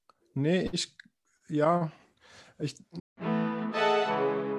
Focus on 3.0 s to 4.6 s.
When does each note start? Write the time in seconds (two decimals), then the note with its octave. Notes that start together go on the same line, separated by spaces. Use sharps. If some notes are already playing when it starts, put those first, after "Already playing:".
3.20 E3 A3 B3
3.72 G#4 A4 D#5 E5 F#5 A5
4.07 C#3 E3 G#3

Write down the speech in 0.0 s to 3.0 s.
Nee, ich, ja, ich,